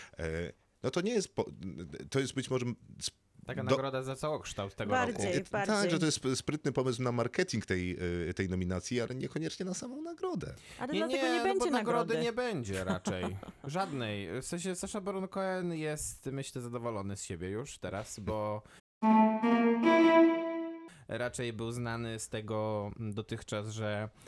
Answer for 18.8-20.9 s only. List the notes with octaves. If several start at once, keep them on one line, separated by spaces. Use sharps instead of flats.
A3
A#3
E4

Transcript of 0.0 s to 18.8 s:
E, No to nie jest, po, to jest być może taka do- nagroda za całokształt tego Bardziej. roku. tak, bardziej. że to jest sprytny pomysł na marketing tej, e, tej nominacji, ale niekoniecznie na samą nagrodę. Ale dlatego nie, no będzie bo nagrody nagrody. nie będzie raczej. Żadnej. W sensie Sasha Baron Cohen jest, myślę, zadowolony z siebie już teraz, bo